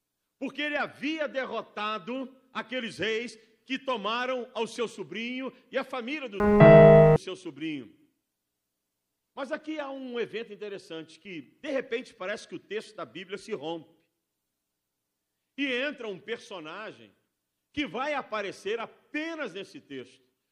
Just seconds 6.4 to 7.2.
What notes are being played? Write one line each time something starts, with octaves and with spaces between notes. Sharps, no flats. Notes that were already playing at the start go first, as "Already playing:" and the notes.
Already playing: G#3
D#3 E5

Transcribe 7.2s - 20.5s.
seu sobrinho. Mas aqui há um evento interessante que, de repente, parece que o texto da Bíblia se rompe. E entra um personagem que vai aparecer apenas nesse texto.